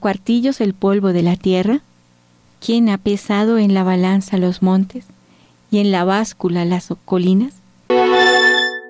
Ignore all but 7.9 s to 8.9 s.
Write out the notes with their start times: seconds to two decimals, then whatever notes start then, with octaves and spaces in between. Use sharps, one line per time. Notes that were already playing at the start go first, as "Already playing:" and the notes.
Already playing: B3 F#4 A4
8.14 A6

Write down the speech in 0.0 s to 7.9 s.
cuartillos el polvo de la tierra? ¿Quién ha pesado en la balanza los montes y en la báscula las colinas?